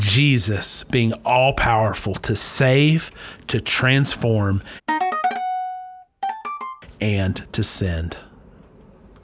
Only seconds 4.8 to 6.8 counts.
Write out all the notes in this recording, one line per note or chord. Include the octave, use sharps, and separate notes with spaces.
D#4
F#4
D#5
F#5
G5
F#5
G5
A5
D6
C6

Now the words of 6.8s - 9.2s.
and to send.